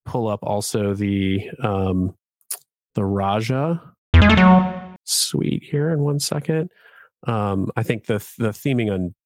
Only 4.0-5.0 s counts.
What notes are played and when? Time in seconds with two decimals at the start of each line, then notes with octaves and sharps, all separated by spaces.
4.14 E2
4.22 G#3
4.29 A3
4.37 F#3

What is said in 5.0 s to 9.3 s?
suite here in one second. Um, I think the the theming on